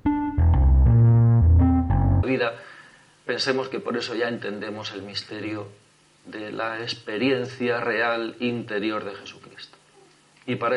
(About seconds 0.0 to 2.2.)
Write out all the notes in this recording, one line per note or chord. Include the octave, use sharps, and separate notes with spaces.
D4
E1
C2
A#2
E2
C4
F#1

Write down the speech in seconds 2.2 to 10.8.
vida, pensemos que por eso ya entendemos el misterio de la experiencia real interior de Jesucristo. Y para